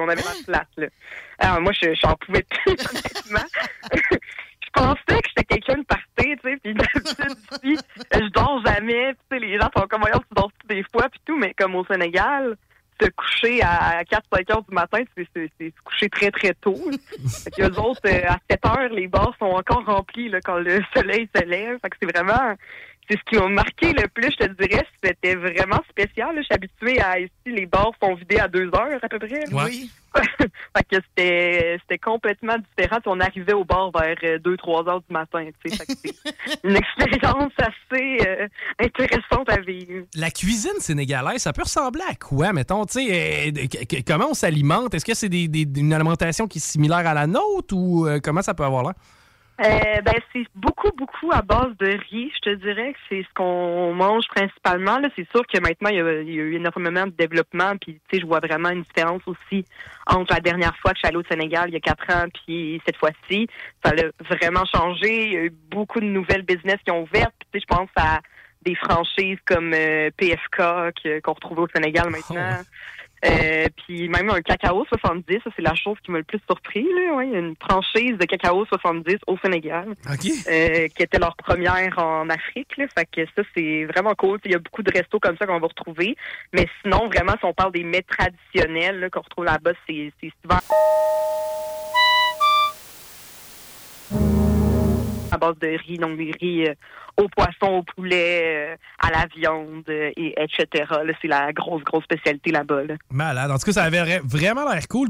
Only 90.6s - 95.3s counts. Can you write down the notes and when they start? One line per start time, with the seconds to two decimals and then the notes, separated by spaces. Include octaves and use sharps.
90.70 D#5 A5
91.94 B5
92.41 D6
94.12 A1 D#2 G#3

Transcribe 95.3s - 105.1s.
à base de riz. Donc des riz euh, au poisson, au poulet, euh, à la viande, euh, et etc. Là, c'est la grosse, grosse spécialité là-bas. Là. Malade. En tout cas, ça avait vra- vraiment l'air cool.